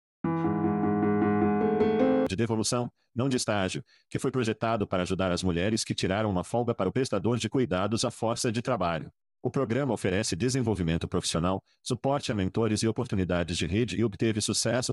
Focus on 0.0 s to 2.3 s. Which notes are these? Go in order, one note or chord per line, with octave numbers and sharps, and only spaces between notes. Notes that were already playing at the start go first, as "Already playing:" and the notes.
E3
G#2
G#2
G#2
G#2
G#2
G#2
A3
A3
C4